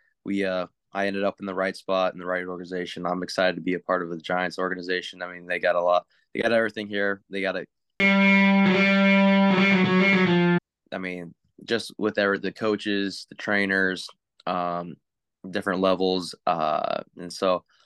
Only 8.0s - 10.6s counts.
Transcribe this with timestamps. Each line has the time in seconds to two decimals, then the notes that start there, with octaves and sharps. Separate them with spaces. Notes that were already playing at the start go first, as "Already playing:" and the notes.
Already playing: G3
8.66 F#3
8.74 G3
9.50 F#3
9.58 G3
9.71 F#3
9.85 F#3
9.99 G3
10.13 F#3
10.27 F3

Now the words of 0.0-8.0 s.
we uh, I ended up in the right spot in the right organization. I'm excited to be a part of the Giants organization. I mean, they got a lot, they got everything here. They got it.